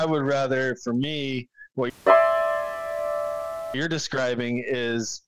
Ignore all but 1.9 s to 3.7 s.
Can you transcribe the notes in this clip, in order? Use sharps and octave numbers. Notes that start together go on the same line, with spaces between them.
D5 E5 G#5 C6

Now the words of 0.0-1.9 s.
would rather, for me, what